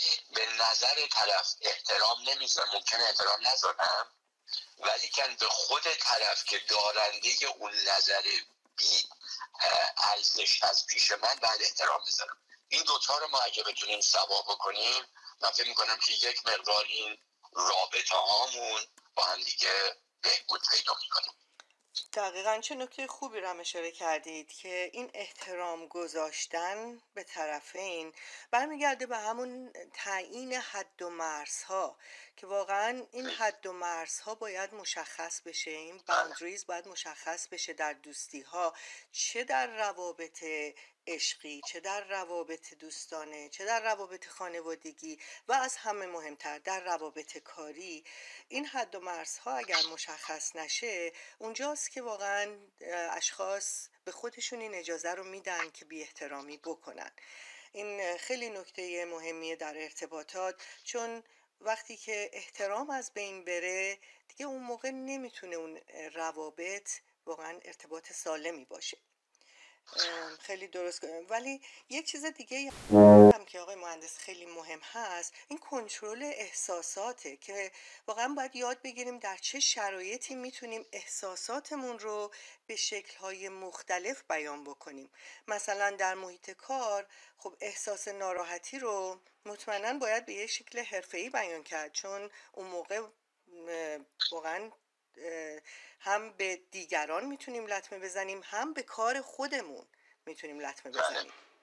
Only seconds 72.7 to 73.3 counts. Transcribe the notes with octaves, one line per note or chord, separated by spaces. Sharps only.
G#2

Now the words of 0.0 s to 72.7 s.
به, نظر طرف احترام نمی‌ذارم. ممکنه احترام نذارم. ولی کن به خود طرف که دارنده اون نظر بی ارزش از پیش من بعد احترام بذارم. این دوتا رو ما اگه بتونیم سوا بکنیم من فکر می‌کنم که یک مقدار این رابطه هامون با هم دیگه بهبود پیدا می‌کنیم. دقیقا چه نکته خوبی رو اشاره کردید که این احترام گذاشتن به طرفین برمیگرده به همون تعیین حد و مرزها که واقعا این حد و مرزها باید مشخص بشه این باندریز باید مشخص بشه در دوستی ها چه در روابط عشقی چه در روابط دوستانه چه در روابط خانوادگی و از همه مهمتر در روابط کاری. این حد و مرزها اگر مشخص نشه اونجاست که واقعا اشخاص به خودشون این اجازه رو میدن که بی احترامی بکنن. این خیلی نکته مهمیه در ارتباطات چون وقتی که احترام از بین بره دیگه اون موقع نمی‌تونه اون روابط واقعا ارتباط سالمی باشه. خیلی درست ولی یک چیز دیگه